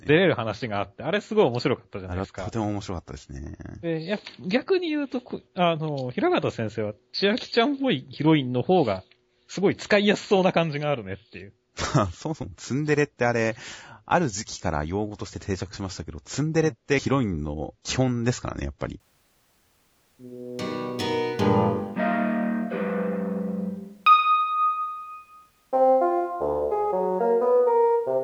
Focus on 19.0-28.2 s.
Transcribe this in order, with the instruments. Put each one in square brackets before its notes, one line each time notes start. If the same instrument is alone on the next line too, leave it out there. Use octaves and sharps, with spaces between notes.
[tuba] B2
[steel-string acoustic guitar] D#3 G3 F#5
B3 D#4 A#4
[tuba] G1 [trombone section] G2 [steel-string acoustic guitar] A#2 F3 [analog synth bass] G#3
[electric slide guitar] G3 A#3 D#4 D#5 F5
F#2 G#3 G4 B4 C5
[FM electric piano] D#6
[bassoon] C4
F4
D2
G#4
F#3
A#3
B3
A#4
C3